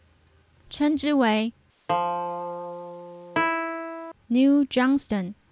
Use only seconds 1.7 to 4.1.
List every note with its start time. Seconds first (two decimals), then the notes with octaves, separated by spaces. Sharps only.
1.89 F3
3.36 E4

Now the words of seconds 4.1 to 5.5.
New Johnston，